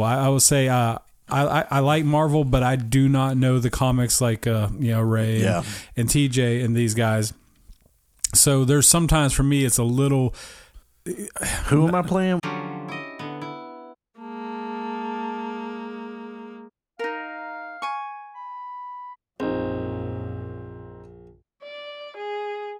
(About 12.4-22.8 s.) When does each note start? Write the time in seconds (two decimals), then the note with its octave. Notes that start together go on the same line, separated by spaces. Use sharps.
12.43 D3 F3 F#3 C#4 F4 G4
12.88 E4 D#5
13.19 D3 B3
13.41 E4
14.20 G#3 A#3 A5
16.99 D#4 A#4 F5
17.82 G#5 C#6
18.35 B5
19.40 A#1 F#2 A#2 C4 D#4
21.63 D5
22.17 G#4